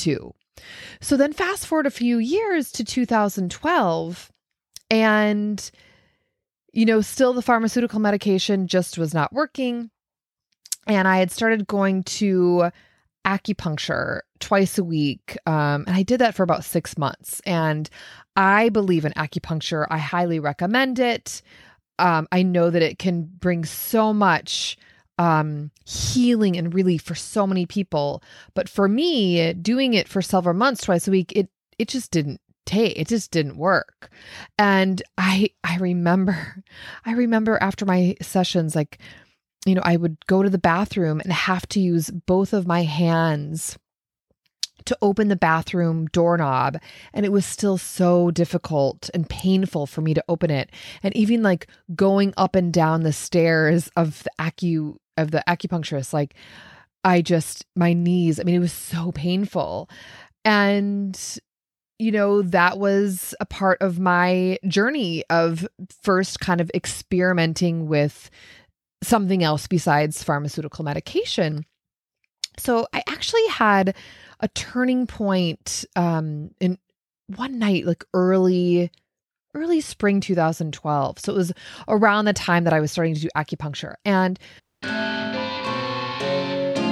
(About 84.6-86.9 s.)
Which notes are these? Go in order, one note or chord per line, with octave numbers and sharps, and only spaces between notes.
G#2 G3 A3 C4 A4 F#6 G#6
D4 G4 C5 B5
B2 C4 A4 C5 C#6
C#3 F#3 G#4
A2 F3 G#3 C#4 D#4 F4 D#5